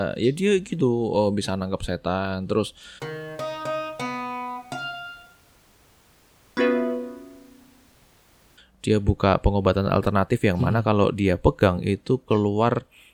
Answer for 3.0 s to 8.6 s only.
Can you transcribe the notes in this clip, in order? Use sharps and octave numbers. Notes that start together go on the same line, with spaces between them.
D#3
D#4
D#4
B3
F5
B3 C#4 F4 F#4 B4 E5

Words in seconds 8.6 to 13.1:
dia buka pengobatan alternatif yang mana kalau dia pegang itu keluar